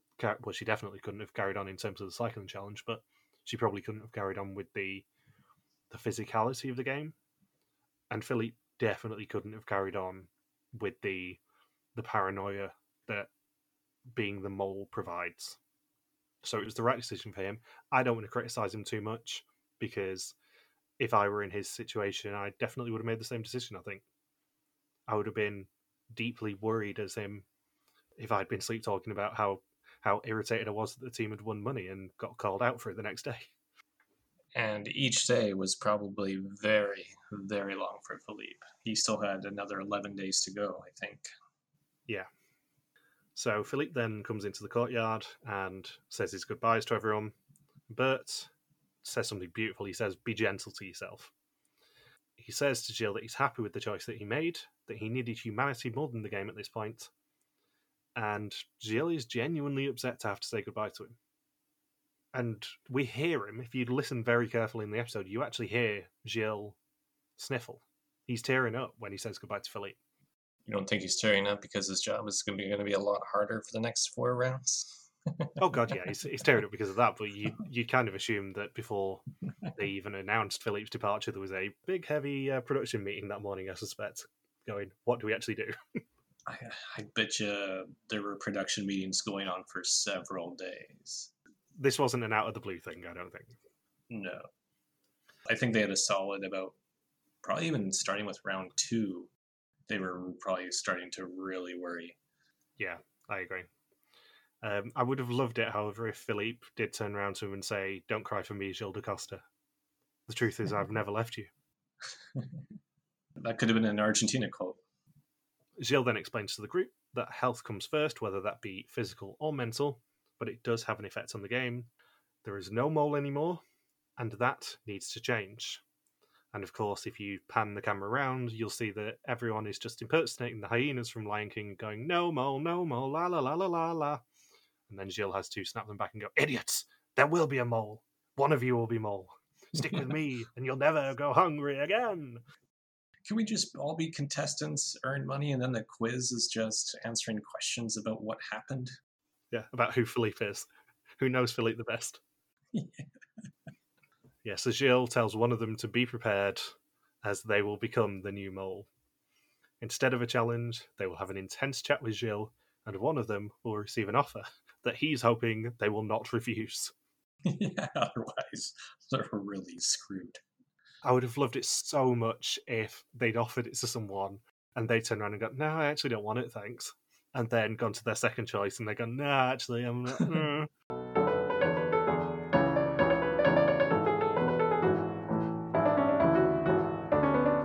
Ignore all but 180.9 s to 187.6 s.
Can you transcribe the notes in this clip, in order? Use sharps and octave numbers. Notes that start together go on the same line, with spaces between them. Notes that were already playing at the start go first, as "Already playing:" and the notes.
Already playing: B1 B2 A4
G#1 F#2 D3 A4
B4
B4
E2 D3 C#5
B4
A4
E2 D3 G#4
C#2 C#3 E3 C#5
D5
C#2 C#3 E3 C#5
C#5
B4
D5
E2 C#3 E3 C#5
D5
C#5
C#5
G#1 G#2 E3 A4
G#4
A4
E2 B2 B4
B4
A4
G#4
G#1 G#2 E3 F#4
A1 A2 E3
G#1 G#2 E3 E4
D4
C#4
D4
D2 C#3 E3 E4
F#4
G#1 G#2 E3 F#4
D2 D3 D4
C#4
B3
D4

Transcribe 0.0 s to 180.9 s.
well, she definitely couldn't have carried on in terms of the cycling challenge, but she probably couldn't have carried on with the the physicality of the game. And Philippe definitely couldn't have carried on with the the paranoia that being the mole provides. So it was the right decision for him. I don't want to criticize him too much because if I were in his situation, I definitely would have made the same decision. I think I would have been deeply worried as him if I'd been sleep talking about how how irritated I was that the team had won money and got called out for it the next day. And each day was probably very, very long for Philippe. He still had another 11 days to go, I think. Yeah. So Philippe then comes into the courtyard and says his goodbyes to everyone. Bert says something beautiful. He says, Be gentle to yourself. He says to Gilles that he's happy with the choice that he made, that he needed humanity more than the game at this point. and Gilles is genuinely upset to have to say goodbye to him. And we hear him, if you'd listen very carefully in the episode, you actually hear Gilles sniffle. He's tearing up when he says goodbye to Philippe. You don't think he's tearing up because his job is going to be, going to be a lot harder for the next four rounds? oh god, yeah, he's, he's tearing up because of that. But you you kind of assume that before they even announced Philippe's departure, there was a big, heavy uh, production meeting that morning. I suspect, going, what do we actually do? I, I bet you there were production meetings going on for several days. This wasn't an out of the blue thing, I don't think. No. I think they had a solid about, probably even starting with round two, they were probably starting to really worry. Yeah, I agree. Um, I would have loved it, however, if Philippe did turn around to him and say, Don't cry for me, Gilles De Coster. The truth is, I've never left you. that could have been an Argentina quote. Gilles then explains to the group that health comes first, whether that be physical or mental, but it does have an effect on the game. There is no mole anymore, and that needs to change. And of course, if you pan the camera around, you'll see that everyone is just impersonating the hyenas from Lion King, going, No mole, no mole, la la la la la la. And then Gilles has to snap them back and go, Idiots! There will be a mole. One of you will be mole. Stick with me, and you'll never go hungry again can we just all be contestants, earn money, and then the quiz is just answering questions about what happened? Yeah, about who Philippe is. Who knows Philippe the best? Yeah. yeah, so Gilles tells one of them to be prepared as they will become the new mole. Instead of a challenge, they will have an intense chat with Gilles, and one of them will receive an offer that he's hoping they will not refuse. yeah, otherwise they're really screwed. I would have loved it so much if they'd offered it to someone and they turned around and go, "No, I actually don't want it, thanks." and then gone to their second choice and they go, nah, actually, I'm not. mm."